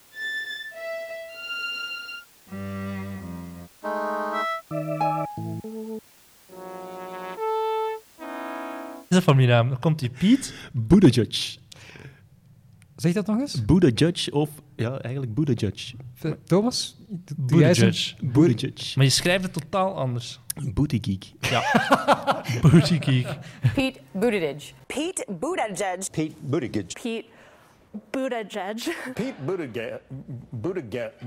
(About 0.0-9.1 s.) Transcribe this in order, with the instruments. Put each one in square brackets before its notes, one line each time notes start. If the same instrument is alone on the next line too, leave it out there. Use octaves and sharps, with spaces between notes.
[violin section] A6
E5
F6
[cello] G2 G3
F2
[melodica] G#3 A3 D#4
[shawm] E5
[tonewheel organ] D#3 D5 E5
[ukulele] G#5
[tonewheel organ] A2 E3
A3
[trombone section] A#1 F3 F#3
A4
B3 C#4 D#4 E4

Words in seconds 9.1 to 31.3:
zijn familienaam. Dan komt hij Piet. Buttigieg. Zeg dat nog eens? Buttigieg of... Ja, eigenlijk Buttigieg. Eh, Thomas? jij zijn- Buttigieg. Buttigieg. Maar je schrijft het totaal anders. Bootygeek. Booty geek. Pete Buttigieg. Pete Buttigieg. Pete Buttigieg. Pete Buttigieg. Pete Buttigieg. Buttigieg.